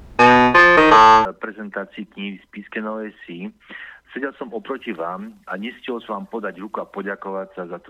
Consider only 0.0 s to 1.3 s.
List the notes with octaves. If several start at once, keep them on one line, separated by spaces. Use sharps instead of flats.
B2
F3
D#3
A2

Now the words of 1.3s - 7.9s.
prezentácii knihy Spíske Novej Si, sedel som oproti vám a nestihol som vám podať ruku a poďakovať sa za to